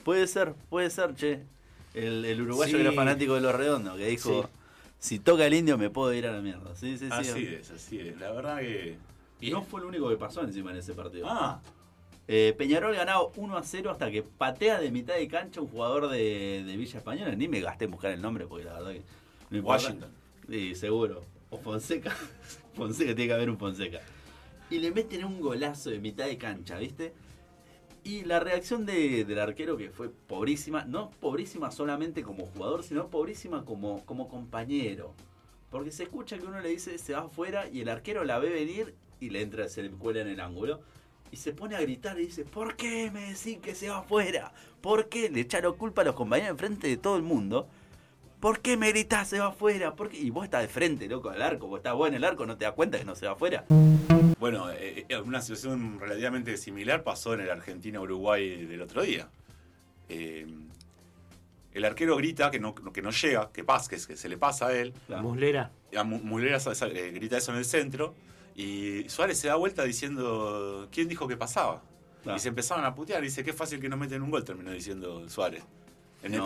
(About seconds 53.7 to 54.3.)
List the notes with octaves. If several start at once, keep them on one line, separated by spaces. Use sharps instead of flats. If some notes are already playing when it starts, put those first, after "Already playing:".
Already playing: D#3
E3